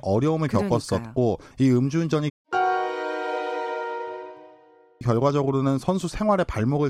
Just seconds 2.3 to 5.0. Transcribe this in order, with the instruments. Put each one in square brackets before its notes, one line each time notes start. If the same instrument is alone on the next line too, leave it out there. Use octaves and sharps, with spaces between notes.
[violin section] D#4 B4 D#5 [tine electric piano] F#4 [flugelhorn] A#4 [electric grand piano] F#5 G5 F6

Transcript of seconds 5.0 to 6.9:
결과적으로는 선수 생활의 발목을